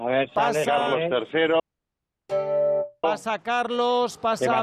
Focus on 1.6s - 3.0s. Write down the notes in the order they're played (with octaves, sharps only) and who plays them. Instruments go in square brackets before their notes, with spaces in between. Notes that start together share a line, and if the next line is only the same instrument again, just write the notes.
[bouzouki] D3 A3 D4 G4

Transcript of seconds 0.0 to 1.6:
A ver, sale, pasa, Carlos tercero.